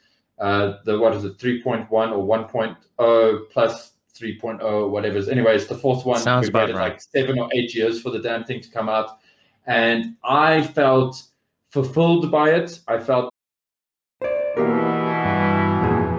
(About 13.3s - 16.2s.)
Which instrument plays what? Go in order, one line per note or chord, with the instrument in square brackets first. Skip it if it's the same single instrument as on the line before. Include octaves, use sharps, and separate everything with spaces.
[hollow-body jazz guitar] C5 D5
[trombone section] B2 E3 [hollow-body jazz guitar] A#3 G4 A#4
[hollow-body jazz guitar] G2
F2 A#2 G#4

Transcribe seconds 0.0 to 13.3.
uh, the what is it 3.1 or 1.0 plus 3.0 whatever. Anyways, the fourth one. Sounds we about waited right. like seven or eight years for the damn thing to come out, and I felt fulfilled by it. I felt